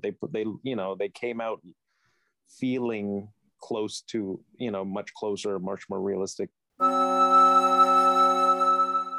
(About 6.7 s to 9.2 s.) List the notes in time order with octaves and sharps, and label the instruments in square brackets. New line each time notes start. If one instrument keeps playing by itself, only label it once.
[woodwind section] F#3 C4 E6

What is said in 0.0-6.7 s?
They put they you know they came out feeling close to you know much closer, much more realistic